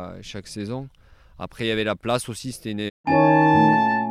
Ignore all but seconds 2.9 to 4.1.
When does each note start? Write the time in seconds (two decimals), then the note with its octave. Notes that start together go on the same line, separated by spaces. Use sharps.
3.07 D#3 C#4 E4 C#5 G#5 A5
3.53 A#2 A3